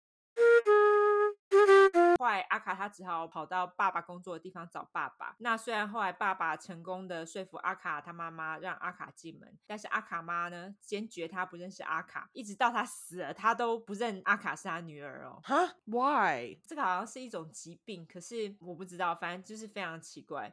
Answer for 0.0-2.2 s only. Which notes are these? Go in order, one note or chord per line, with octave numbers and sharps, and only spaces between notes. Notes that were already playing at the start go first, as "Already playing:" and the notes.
A#4
G#4
G4
G#4
G4
F4